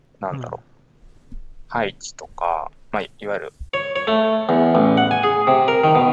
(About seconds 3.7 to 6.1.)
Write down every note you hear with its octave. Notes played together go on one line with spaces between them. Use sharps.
C#5
C#5
A3
E2
A1
F#5
G#5
G#4
C3
A#4
D#3
B2